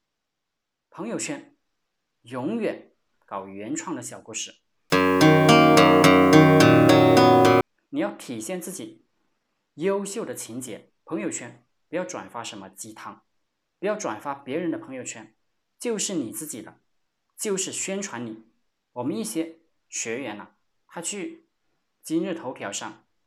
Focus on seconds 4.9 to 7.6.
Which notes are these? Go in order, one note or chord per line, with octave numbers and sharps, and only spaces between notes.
F#2
D#3
A#3
F#2
F#2
D#3
A#2
F#3
B3
A#2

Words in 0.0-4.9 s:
朋友圈永远搞原创的小故事，